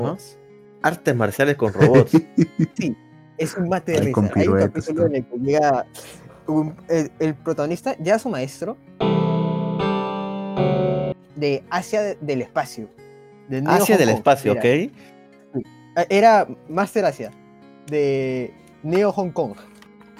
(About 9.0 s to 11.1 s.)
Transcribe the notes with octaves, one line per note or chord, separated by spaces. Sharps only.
C2 C3 E3 A3
G3 D4 A4 C5
D2 C3 F#3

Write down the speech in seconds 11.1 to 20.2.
de Asia de- del espacio. de Hong del espacio, era. ¿ok? Era Master Asia, de Neo Hong Kong.